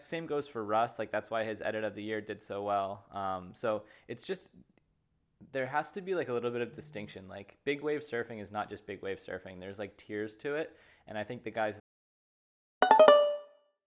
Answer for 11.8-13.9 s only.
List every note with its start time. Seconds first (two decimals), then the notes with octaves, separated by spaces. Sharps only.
12.82 F#5
12.91 A5
12.99 D#5
13.08 D5